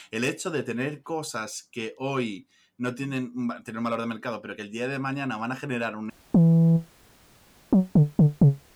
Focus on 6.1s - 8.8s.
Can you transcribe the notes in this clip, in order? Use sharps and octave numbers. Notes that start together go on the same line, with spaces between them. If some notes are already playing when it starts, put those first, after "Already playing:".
E3
F#3
D3
D3
C#3